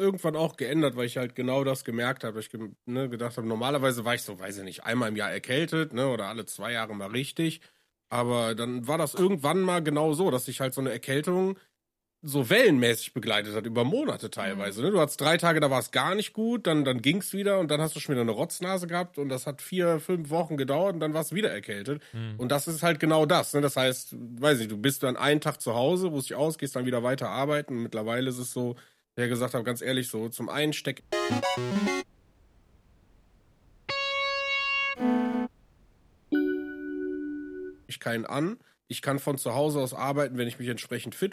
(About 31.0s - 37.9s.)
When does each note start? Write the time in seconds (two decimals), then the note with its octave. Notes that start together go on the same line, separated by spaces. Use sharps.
31.12 F4 G#4 D#5
31.30 A2 B3 C#4
31.43 C#5 F#5 B5
31.57 B2
31.71 G3 G#3
31.86 C#4 F#4 C7
33.90 C#5
34.98 A3 B3
36.32 D4 F#4 F#6